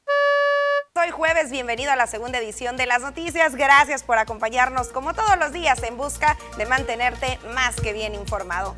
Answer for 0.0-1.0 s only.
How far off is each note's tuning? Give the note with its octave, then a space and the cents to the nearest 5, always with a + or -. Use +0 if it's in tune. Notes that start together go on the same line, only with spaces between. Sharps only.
D5 -45